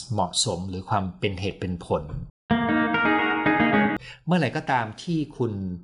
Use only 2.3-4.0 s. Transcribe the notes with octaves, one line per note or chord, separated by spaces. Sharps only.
A#3
A#3 D#4
A#4
D#4 G#4
F#4 A#4
D#4 G#4
A#3 D#4
G#3 C#4